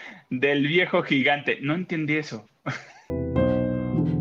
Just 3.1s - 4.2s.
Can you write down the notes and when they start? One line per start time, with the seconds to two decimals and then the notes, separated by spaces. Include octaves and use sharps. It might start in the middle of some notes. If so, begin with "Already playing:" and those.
Already playing: E1 E2 C3 E3 B4
3.35 B1 B2 C5
3.93 E1 E2 D3